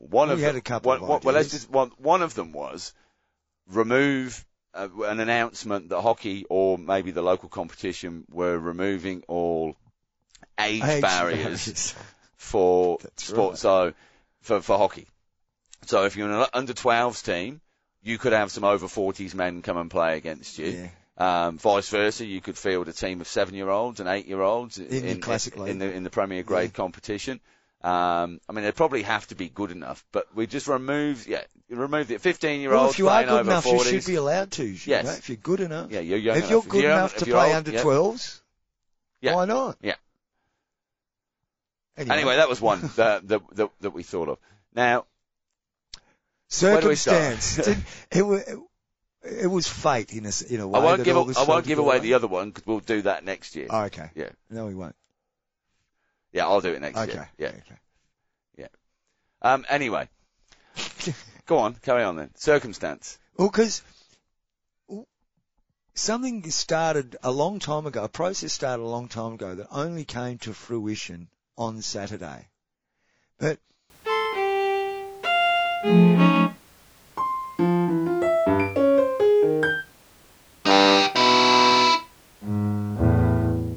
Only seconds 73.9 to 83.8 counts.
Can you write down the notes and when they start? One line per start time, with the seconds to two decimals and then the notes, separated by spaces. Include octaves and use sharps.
74.05 A4 C6
74.35 G4
75.23 F5
75.83 F3 A3 G#4
76.17 C#4 D#4
77.17 C6
77.59 F3
77.88 E3
78.06 F4
78.22 E5
78.47 G2
78.59 D7
78.76 C#4
78.98 C5
79.20 G#4
79.42 D#3
79.63 G6
80.66 G2 D#4 G4
81.16 B2 D#4 E4
82.44 G#2
82.96 E2 A2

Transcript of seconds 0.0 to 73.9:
One We of had them, a couple one- well, let's just one. One of them was remove uh, an announcement that hockey or maybe the local competition were removing all age, Age barriers barriers. for That's sport. right. So for for hockey. So if you're an under 12s team, you could have some over 40s men come and play against you. Yeah. Um, vice versa, you could field a team of seven-year-olds and eight-year-olds In the classic in, the in the Premier Grade competition. Um, I mean, they probably have to be good enough, but we just remove, yeah, removed it. Fifteen-year-olds Well, if you are good enough, 40s. you should be allowed to. You Yes. know, if you're good enough. Yeah, you're young if enough. you're If good you're enough if to play old, under yeah. 12s, Yeah. why not? Yeah. Anyway, Anyway, that was one that, that that that we thought of. Now, where do we start? circumstance. It, wa- it was fate in a, in a way. I won't give a- I won't give away the other one because we'll do that next year. Oh, okay. Yeah, No, we won't. Yeah, I'll do it next Okay. year. Yeah. Okay. Um. Anyway, go on, carry on then. Circumstance. Well, because something started a long time ago, a process started a long time ago that only came to fruition on Saturday. But